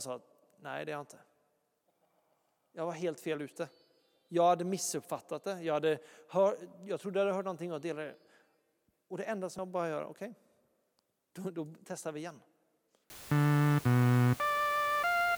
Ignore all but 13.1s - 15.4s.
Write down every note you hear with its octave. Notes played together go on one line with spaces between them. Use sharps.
D3
B2
D5
F5